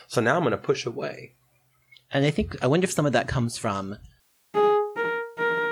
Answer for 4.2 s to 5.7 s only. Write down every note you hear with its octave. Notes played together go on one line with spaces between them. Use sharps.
G#4
A#4
A#4